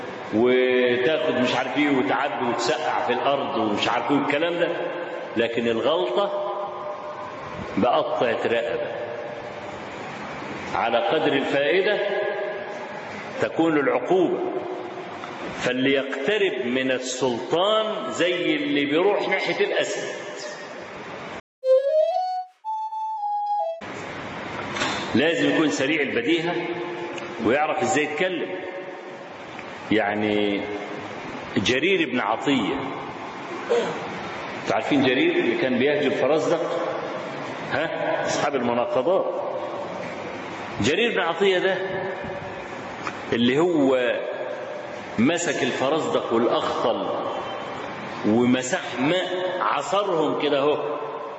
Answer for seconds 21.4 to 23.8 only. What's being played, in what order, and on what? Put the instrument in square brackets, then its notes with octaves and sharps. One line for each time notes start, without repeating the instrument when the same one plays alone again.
[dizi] C5
C#5
D#5
E5
F#5
A5
A5
G#5
G#5
E5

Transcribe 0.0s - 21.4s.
وتاخد مش عارف إيه وتعبي وتسقع في الأرض ومش عارف إيه الكلام ده. لكن الغلطة بقطعة رقبة. على قدر الفائدة تكون العقوبة. فاللي يقترب من السلطان زي اللي بيروح ناحية الأسد.